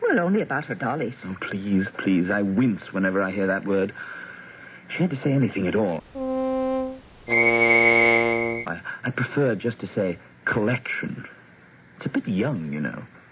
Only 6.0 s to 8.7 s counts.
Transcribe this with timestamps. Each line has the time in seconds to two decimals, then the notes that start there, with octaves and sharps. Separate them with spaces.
6.16 C4
7.29 A#2 C7 C#7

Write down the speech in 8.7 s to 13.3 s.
I, I prefer just to say collection. It's a bit young, you know.